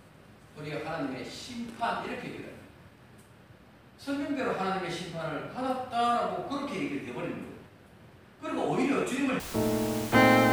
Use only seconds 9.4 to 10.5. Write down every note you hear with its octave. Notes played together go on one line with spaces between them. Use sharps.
A#2 A3 D#4
A#2 A3 C4 D#4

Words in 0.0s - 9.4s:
우리가 하나님의 심판 이렇게 얘기해요. 성경대로 하나님의 심판을 받았다라고 그렇게 얘기를 해버리는 거예요. 그리고 오히려 주님을